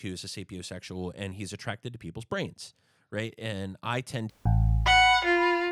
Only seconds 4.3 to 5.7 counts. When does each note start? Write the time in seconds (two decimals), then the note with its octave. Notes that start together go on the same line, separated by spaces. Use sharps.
4.45 A1
4.86 F#5 B5
5.24 F4